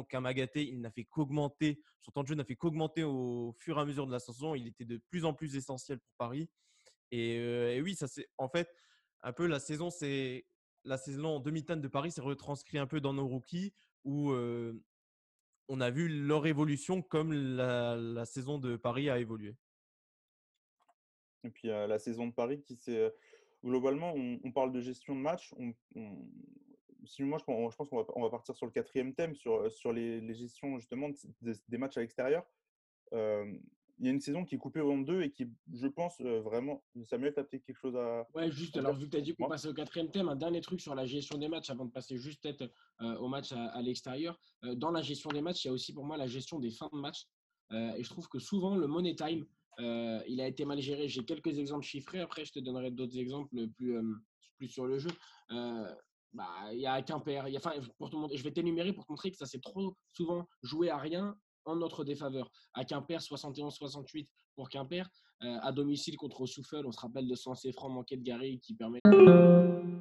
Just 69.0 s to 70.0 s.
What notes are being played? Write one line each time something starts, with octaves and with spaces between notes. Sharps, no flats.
G#3
G4
F#4
F3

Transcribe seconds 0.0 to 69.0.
Kamagaté, il n'a fait qu'augmenter, son temps de jeu n'a fait qu'augmenter au fur et à mesure de la saison, il était de plus en plus essentiel pour Paris. Et, oui, ça c'est en fait un peu la saison, c'est la saison en demi-teinte de Paris s'est retranscrit un peu dans nos rookies où on a vu leur évolution comme la, saison de Paris a évolué. Et puis la saison de Paris qui s'est. Euh, Globalement, on, on parle de gestion de match. On, on- si moi, je, pense je pense qu'on va, on va partir sur le quatrième thème, sur, sur les, les gestions justement de- des- des matchs à l'extérieur. Euh, il y a une saison qui est coupée en deux et qui, je pense, euh, vraiment. Samuel, tu as peut-être quelque chose à. Ouais, juste, alors vu que tu as dit qu'on passait au quatrième thème, un dernier truc sur la gestion des matchs avant de passer juste peut-être euh, au match à, à l'extérieur. Euh, dans la gestion des matchs, il y a aussi pour moi la gestion des fins de match. Euh, et je trouve que souvent, le money time, euh, il a été mal géré. J'ai quelques exemples chiffrés. Après, je te donnerai d'autres exemples plus, euh, plus sur le jeu. Euh, bah, il y a Quimper. il y a- Enfin, pour te montrer- je vais t'énumérer pour te montrer que ça s'est trop souvent joué à rien en notre défaveur. À Quimper, 71-68 pour Quimper. À domicile contre Souffle, on se rappelle de 100 francs manqué de Gary qui permet